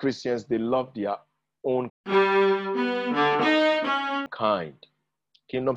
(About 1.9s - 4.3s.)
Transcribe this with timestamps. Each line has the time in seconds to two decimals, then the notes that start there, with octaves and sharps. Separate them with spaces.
2.07 G3
2.76 B3
3.14 D3
3.43 D#4
3.87 C#4